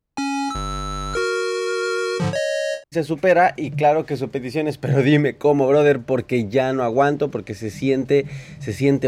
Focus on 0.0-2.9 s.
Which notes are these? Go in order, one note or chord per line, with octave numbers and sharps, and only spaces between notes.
C#4 G#5
G1 E6
F#4 A#4 F6
G#2 D3 F3
C#5 D#5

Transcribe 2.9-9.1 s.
se supera y claro que su petición es, pero dime cómo, brother, porque ya no aguanto, porque se siente, se siente